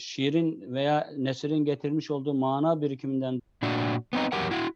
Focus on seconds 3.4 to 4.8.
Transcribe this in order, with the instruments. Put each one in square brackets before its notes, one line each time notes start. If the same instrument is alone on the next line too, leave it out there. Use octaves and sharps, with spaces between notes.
[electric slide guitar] A#2 D4 F#4
B3 C4 D#4
E2 F#3 G4 A#4 F#5
E4 F#4 F#5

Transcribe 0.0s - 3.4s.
şiirin veya nesirin getirmiş olduğu mana birikiminden